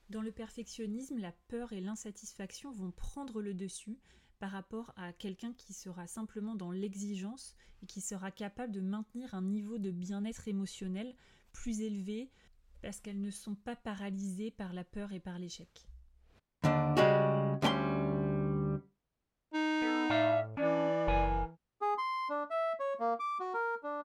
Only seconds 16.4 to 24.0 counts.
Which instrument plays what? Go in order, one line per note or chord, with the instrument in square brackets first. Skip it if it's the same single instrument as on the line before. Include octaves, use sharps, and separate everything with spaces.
[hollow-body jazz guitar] D#2 D3 D4
C#3 G3 G#3 F#4
D2 G3 C#4 G5 C6
[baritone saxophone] D#4
[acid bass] B3 [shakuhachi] A4
[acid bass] A2 [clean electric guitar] D5 F5 [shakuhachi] E5
[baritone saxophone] E3 [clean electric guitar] C#4 [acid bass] D4 [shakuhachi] D5
[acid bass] F#1 [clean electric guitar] A#4 G#5
[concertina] G#4
C6
D4
E5
C#5
A#3
D6
F#4
A#4
D4